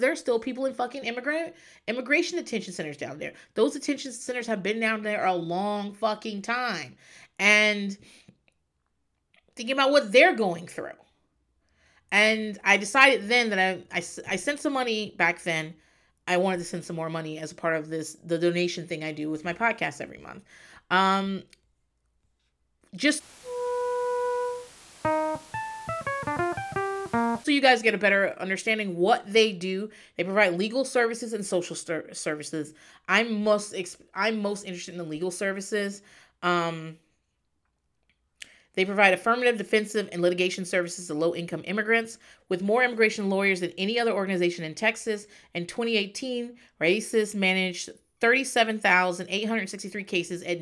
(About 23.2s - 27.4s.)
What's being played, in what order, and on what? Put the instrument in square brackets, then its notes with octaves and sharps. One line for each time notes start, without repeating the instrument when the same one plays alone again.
[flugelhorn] B4
[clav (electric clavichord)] D#4
A5
E5
C#5
D4
F4
G5
G4
A#3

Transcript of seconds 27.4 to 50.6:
so you guys get a better understanding what they do they provide legal services and social st- services i'm most exp- i'm most interested in the legal services um they provide affirmative, defensive, and litigation services to low income immigrants. With more immigration lawyers than any other organization in Texas, in 2018, Raices managed 37,863 cases at